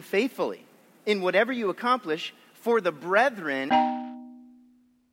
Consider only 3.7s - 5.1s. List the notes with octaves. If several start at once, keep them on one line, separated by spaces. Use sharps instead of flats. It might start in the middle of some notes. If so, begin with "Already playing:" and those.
B3 D#4 D#5 G5 A#5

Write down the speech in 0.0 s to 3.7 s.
faithfully in whatever you accomplish for the brethren,